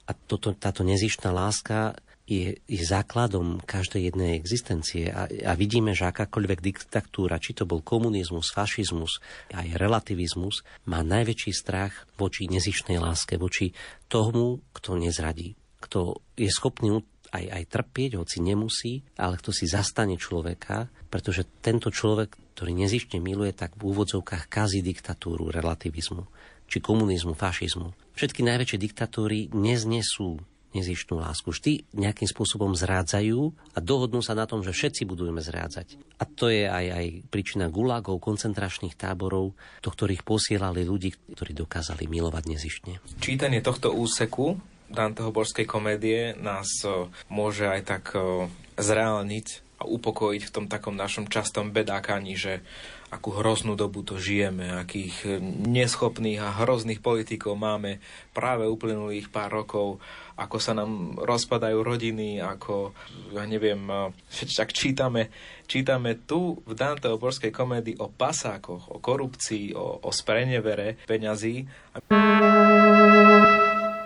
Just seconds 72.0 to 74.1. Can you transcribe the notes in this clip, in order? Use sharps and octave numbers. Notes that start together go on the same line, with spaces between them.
G#3 A3
E5